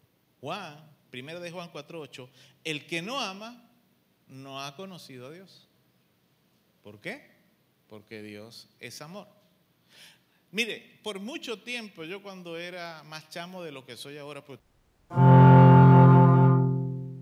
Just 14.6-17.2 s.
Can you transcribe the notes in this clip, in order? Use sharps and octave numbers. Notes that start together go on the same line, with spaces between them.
C3 F3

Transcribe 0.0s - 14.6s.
Juan, primero de Juan 4:8, el que no ama no ha conocido a Dios. ¿Por qué? Porque Dios es amor. Mire, por mucho tiempo, yo cuando era más chamo de lo que soy ahora, pues